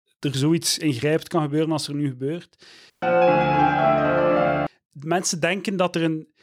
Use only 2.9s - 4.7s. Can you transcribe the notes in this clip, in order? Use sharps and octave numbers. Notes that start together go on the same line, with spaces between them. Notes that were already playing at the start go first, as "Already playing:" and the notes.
F3 F#5
G#5
D2
G#5
D3
G5
D2 E5
D#5
F3
D5
D2
F5